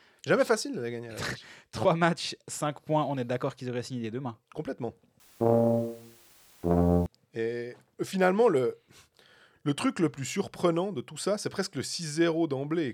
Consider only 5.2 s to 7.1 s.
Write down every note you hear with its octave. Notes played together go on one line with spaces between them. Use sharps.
A#2
F2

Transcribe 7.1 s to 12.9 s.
Et euh, finalement, le, le truc le plus surprenant de tout ça, c'est presque le 6-0 d'emblée.